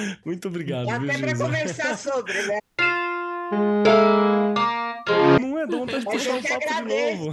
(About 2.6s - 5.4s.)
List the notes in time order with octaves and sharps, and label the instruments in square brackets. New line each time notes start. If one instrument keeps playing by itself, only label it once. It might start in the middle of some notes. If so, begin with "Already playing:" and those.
[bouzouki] F4 [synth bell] C7 E7
[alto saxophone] G#3
[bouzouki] A#3 E4 [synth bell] A4 E5 A#5
[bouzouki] A#3 [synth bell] D6
[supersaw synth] C#3 F3 [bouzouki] G#3 A#3